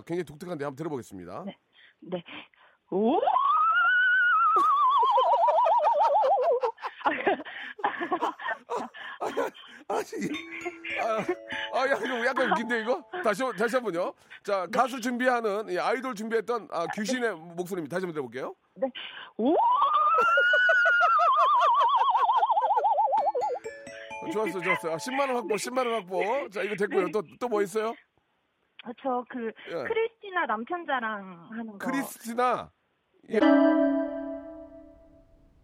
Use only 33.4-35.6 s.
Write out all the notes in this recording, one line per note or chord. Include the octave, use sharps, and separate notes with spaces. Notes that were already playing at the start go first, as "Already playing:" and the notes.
C#4 D#4 D5 E5 B5 G6